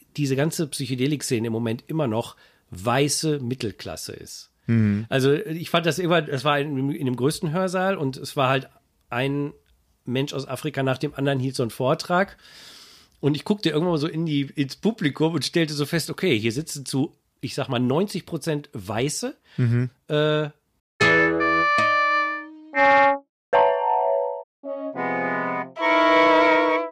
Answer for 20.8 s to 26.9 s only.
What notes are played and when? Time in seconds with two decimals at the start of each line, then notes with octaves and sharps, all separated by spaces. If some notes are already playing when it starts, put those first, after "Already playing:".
21.01 E2 E3 G#4 A4
21.41 D5
21.78 D#4
22.76 C4 C#4
23.53 B4 C#5 E5 F#5 A5 A#5
24.64 C#4 D#5
24.95 C3 F3 G#3 B3
25.81 D#4 E4 A#4 B4 C#6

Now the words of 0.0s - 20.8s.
diese ganze Psychedelik-Szene im Moment immer noch weiße Mittelklasse ist. Mhm. Also ich fand das immer, es war in, in dem größten Hörsaal und es war halt ein Mensch aus Afrika nach dem anderen hielt so einen Vortrag. Und ich guckte irgendwann mal so in die, ins Publikum und stellte so fest, okay, hier sitzen zu, ich sag mal, 90 Prozent Weiße. Mhm. Äh,